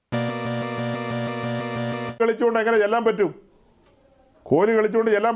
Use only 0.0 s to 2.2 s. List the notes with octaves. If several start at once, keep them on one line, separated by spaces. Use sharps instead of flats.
B2 A#3 D5